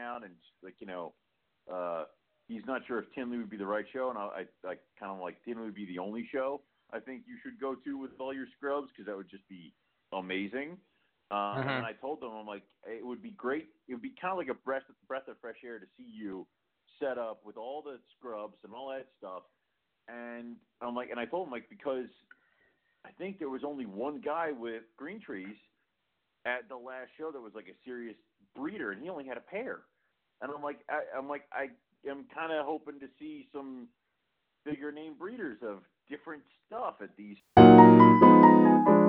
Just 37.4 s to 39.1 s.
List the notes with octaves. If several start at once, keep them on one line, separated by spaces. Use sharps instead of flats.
A#2 F#3 A#3 D#4 F#5
A#5
B5
F3 G#3 B3 D#4 B5
A#5
G#5
F3 G#3 D4 B5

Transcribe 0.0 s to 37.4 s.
out, and like you know, uh, he's not sure if Tinley would be the right show, and I I, I kind of like Tinley would be the only show I think you should go to with all your scrubs because that would just be amazing. Uh, Mhm. And I told them, I'm like, it would be great. It would be kind of like a breath breath of fresh air to see you set up with all the scrubs and all that stuff. And I'm like, and I told him like because I think there was only one guy with green trees at the last show that was like a serious breeder, and he only had a pair. And I'm like, I, I'm like, I am kind of hoping to see some bigger name breeders of different stuff at these